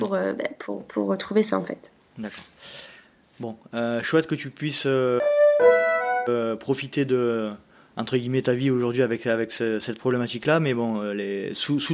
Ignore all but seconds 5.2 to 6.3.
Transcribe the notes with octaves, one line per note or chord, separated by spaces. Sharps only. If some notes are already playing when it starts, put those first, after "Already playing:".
Already playing: D5
B4 E5
F#5